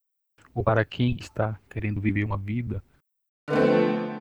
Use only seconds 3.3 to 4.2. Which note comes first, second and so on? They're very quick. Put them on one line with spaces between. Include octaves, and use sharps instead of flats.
D3 B3 A3 C4 F3